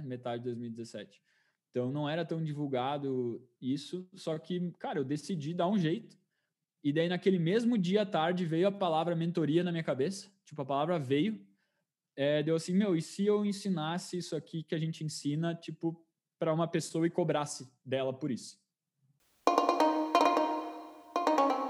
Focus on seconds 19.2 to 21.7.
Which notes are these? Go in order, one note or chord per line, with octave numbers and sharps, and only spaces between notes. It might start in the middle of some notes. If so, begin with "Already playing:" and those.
F4
F4
F4
D#4
F4
D#4
F4
D#4
F4
D#4
C#4
C4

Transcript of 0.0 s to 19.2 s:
Metade de 2017. Então não era tão divulgado isso, só que, cara, eu decidi dar um jeito. E daí naquele mesmo dia à tarde veio a palavra mentoria na minha cabeça. Tipo, a palavra veio. É, deu assim, meu, e se eu ensinasse isso aqui que a gente ensina, tipo, para uma pessoa e cobrasse dela por isso?